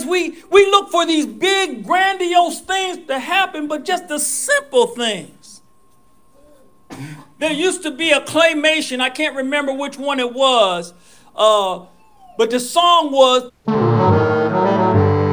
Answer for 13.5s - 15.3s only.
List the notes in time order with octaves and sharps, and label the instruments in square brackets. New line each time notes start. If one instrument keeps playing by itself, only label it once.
[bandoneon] D3 [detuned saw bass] A3
[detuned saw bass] C3
A#2
[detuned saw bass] A2 [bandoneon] F#3
[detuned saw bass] G2 [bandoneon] D#3
[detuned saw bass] A2
[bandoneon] F#3
G3
F#3
[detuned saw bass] G2 [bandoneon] D3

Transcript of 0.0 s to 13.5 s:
we, we look for these big, grandiose things to happen, but just the simple things. There used to be a claymation, I can't remember which one it was, uh, but the song was